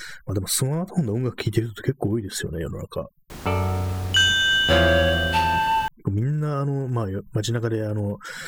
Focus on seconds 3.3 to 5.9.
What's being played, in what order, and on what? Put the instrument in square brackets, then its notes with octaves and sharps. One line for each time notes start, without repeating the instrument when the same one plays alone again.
[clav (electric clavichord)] F#2 A4 D5
[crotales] G6 F#7
[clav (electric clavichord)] E2 E3 F3 [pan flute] C#5
[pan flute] A5